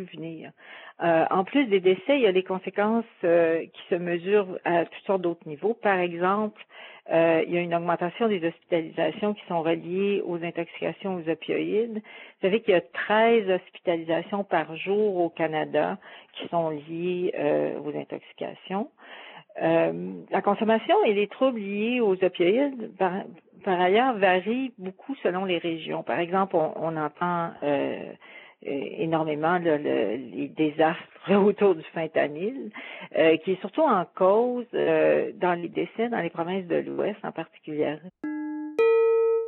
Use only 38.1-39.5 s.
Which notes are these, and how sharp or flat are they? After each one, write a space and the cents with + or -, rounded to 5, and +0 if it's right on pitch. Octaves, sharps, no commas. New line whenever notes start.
D#4 -40
A#4 -45